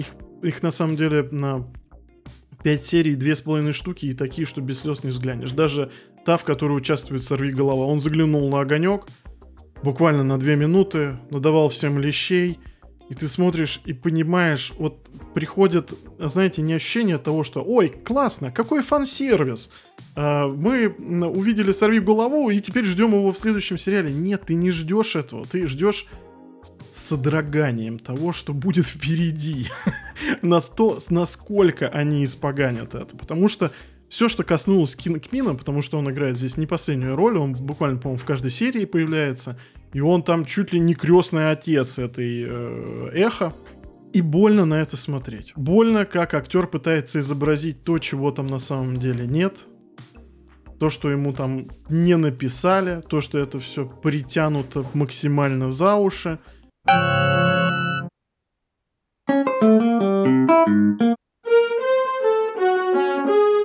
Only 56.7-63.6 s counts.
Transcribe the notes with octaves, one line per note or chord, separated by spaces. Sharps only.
G#2 C#3 F3 C#5 G5 E6 F#6
C#4
C5
A3
A#3
G3
C3
E4
G#2
A#3
A#4
C5
A4
F#4
C#4
G#4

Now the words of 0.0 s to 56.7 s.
Их, их на самом деле на 5 серий, две с половиной штуки и такие, что без слез не взглянешь. Даже та, в которой участвует Сорви Голова, он заглянул на огонек, буквально на две минуты, надавал всем лещей, и ты смотришь и понимаешь, вот приходит, знаете, не ощущение того, что «Ой, классно, какой фан-сервис!» А, Мы увидели «Сорви голову» и теперь ждем его в следующем сериале. Нет, ты не ждешь этого, ты ждешь с содроганием того, что будет впереди. На то, насколько они испоганят это. Потому что все, что коснулось Кина потому что он играет здесь не последнюю роль, он буквально, по-моему, в каждой серии появляется, и он там чуть ли не крестный отец этой э, эхо. И больно на это смотреть. Больно, как актер пытается изобразить то, чего там на самом деле нет. То, что ему там не написали, то, что это все притянуто максимально за уши.